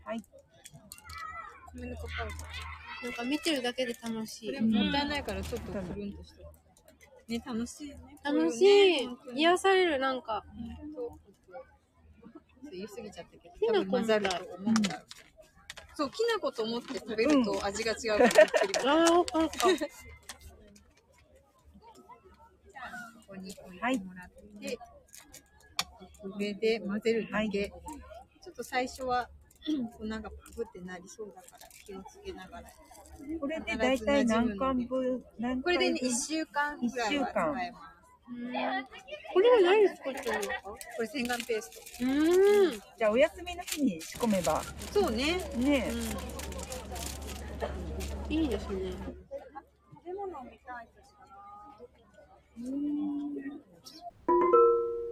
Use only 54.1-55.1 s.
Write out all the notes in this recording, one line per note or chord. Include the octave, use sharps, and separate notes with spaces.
F4
F#4
A#4